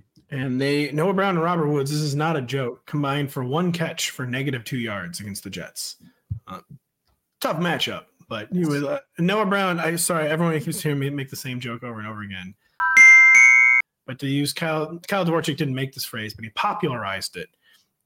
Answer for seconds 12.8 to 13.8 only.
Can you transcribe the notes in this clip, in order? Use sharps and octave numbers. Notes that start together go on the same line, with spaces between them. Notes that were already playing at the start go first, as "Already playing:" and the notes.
Already playing: B5 E6 G6
C7
C#7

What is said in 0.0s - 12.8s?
And they Noah Brown and Robert Woods. This is not a joke. Combined for one catch for negative two yards against the Jets. Uh, tough matchup, but uh, Noah Brown. I sorry, everyone keeps hearing me make the same joke over and over again.